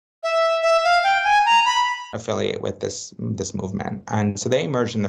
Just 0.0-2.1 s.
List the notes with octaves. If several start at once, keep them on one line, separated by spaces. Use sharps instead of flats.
E5
E5
F5
G5
G#5
A#5
B5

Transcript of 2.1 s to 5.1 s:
affiliate with this this movement. And so they emerged in the